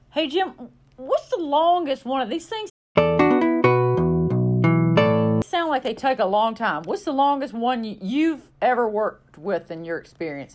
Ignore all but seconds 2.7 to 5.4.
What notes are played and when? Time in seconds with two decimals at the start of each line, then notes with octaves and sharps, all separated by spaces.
2.97 E2 A4 D5
3.19 D4 F#4
3.30 B3
3.41 E4
3.64 B2 F#4 B4
3.97 E2
4.30 B1
4.64 E3
4.97 A2 A4 D5